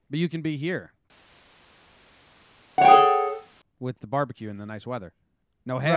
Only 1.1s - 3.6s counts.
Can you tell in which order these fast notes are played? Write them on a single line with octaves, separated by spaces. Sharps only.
F#5 C#5 G5 G#4 A4